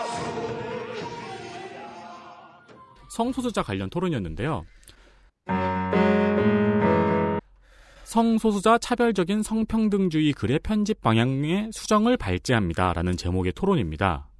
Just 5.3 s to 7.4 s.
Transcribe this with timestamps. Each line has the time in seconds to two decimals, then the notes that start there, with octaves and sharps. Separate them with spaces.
5.48 F#2 F#3
5.93 F#3 G#3
6.38 A2 G#3
6.81 F#2 E3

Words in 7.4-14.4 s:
성소수자 차별적인 성평등주의 글의 편집 방향의 수정을 발제합니다라는 제목의 토론입니다.